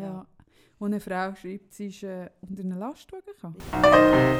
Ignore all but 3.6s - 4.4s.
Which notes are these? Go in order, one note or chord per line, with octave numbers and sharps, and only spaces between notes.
B1
D5
D#3 C5 D#5
C3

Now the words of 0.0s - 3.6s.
ja. Und eine Frau schreibt, sie ist äh, unter einen Lastwagen gekommen.